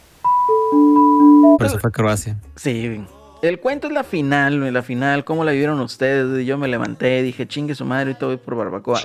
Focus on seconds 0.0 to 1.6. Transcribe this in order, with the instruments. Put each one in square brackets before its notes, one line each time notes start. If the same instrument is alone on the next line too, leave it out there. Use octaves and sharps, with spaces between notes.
[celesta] B5
A4
D4
B5
D4
E5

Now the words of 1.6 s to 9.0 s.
pero eso fue Croacia. Sí. El cuento es la final, la final, cómo la vivieron ustedes. Yo me levanté, dije, chingue su madre, ahorita voy por barbacoa.